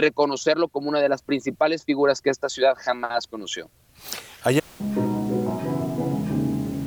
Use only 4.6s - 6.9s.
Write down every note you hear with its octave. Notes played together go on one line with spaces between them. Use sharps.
C#2
B2 F#3 B3 D#4
C#2
B2 F#3 B3 D#4
F#2
C#3 E3 B3 E4
F#2
C#3 E3 B3 E4
E1
D#2 C#3
E1
C#3